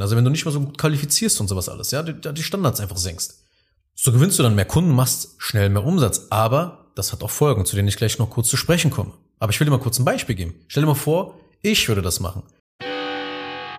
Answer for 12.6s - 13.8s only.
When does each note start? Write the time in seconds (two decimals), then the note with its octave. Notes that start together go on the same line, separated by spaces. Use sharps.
12.81 D4 F#4 G#4 B4 G5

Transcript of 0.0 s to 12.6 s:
Also wenn du nicht mal so gut qualifizierst und sowas alles, ja, die, die Standards einfach senkst. So gewinnst du dann mehr Kunden, machst schnell mehr Umsatz. Aber das hat auch Folgen, zu denen ich gleich noch kurz zu sprechen komme. Aber ich will dir mal kurz ein Beispiel geben. Stell dir mal vor, ich würde das machen.